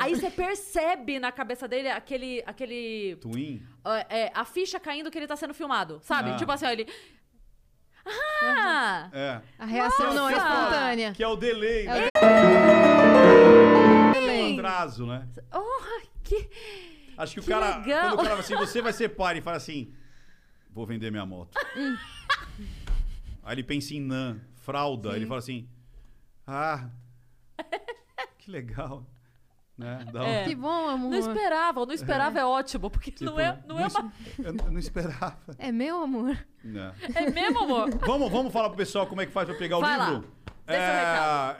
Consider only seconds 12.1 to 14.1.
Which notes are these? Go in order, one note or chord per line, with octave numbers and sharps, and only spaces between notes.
D#5
A3 E5
D#5
F#3
E5
A2
D#5
D4 D#5
D5
A3
C5
F#3 A#4
B4
A2 A#4
A#4
D4
A4
A3
A4